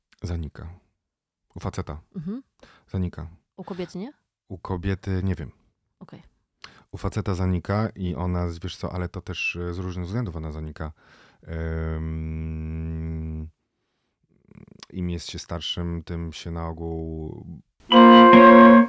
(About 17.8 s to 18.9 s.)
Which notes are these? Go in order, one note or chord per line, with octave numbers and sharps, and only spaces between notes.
A#3 F4 C5 B5
A#3 C#4 C#5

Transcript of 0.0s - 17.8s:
Zanika. U faceta Mhm. zanika. U kobiety nie? U kobiety nie wiem. Okej. U faceta zanika i ona, wiesz co, ale to też e, z różnych względów ona zanika. Ym, Im jest się starszym, tym się na ogół